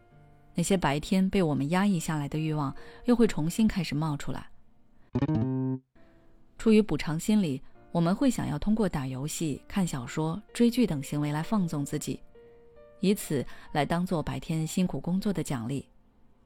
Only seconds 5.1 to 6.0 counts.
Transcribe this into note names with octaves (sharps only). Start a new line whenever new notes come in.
B2
C#3
D#3
A2
C3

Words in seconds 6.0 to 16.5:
出于补偿心理，我们会想要通过打游戏、看小说、追剧等行为来放纵自己，以此来当做白天辛苦工作的奖励。